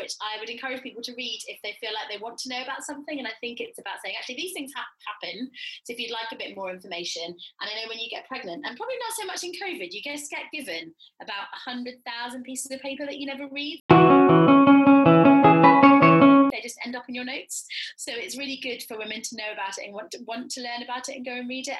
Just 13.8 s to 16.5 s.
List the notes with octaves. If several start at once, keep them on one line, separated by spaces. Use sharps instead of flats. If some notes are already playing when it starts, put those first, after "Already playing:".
E3 F#4
C#4
E3
C#4
C#4
C#4
E3
C#4
E3 G#4
C#4 B4
C#4 C#5
E3 C#5
C#4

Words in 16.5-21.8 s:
They just end up in your notes. So it's really good for women to know about it and want to, want to learn about it and go and read it.